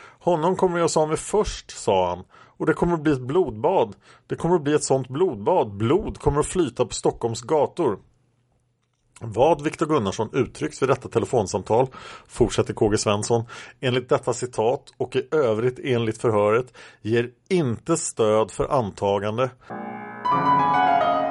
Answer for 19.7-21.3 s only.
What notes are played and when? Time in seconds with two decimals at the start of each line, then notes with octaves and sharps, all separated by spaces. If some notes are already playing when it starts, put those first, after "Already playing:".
Already playing: A#1 A#2 G#3
20.25 B5
20.31 F#1 F2 D3 D6
20.45 B5
20.59 G#5
20.74 F#5
20.87 F5
21.01 D#5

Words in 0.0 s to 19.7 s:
Honom kommer jag sa med först, sa han. Och det kommer att bli ett blodbad. Det kommer att bli ett sånt blodbad. Blod kommer att flyta på Stockholms gator. Vad Viktor Gunnarsson uttrycks vid detta telefonsamtal, fortsätter KG Svensson, enligt detta citat och i övrigt enligt förhöret ger inte stöd för antagande